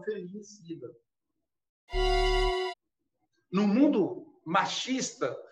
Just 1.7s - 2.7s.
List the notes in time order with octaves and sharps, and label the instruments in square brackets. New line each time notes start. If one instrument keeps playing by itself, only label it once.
[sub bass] D1 [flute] F#4 [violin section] F5 F#5 B5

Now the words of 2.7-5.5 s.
No mundo machista,